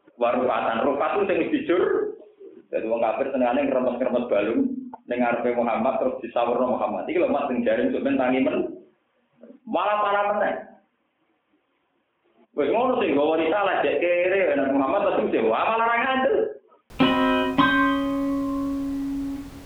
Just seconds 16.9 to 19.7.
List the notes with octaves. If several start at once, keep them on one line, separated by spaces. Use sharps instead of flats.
C4 F#4 D#5 B5
C#4 C6 C#6 D#6 G6